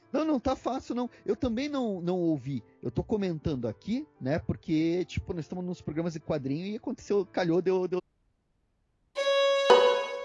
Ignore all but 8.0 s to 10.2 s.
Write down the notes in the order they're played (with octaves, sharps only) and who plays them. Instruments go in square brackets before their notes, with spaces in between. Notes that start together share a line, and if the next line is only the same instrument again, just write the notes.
[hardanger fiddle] C#5
[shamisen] B4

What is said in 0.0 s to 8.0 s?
Não, não tá fácil, não. Eu também não, não ouvi. Eu tô comentando aqui, né? Porque, tipo, nós estamos nos programas de quadrinho e aconteceu, calhou de eu, de eu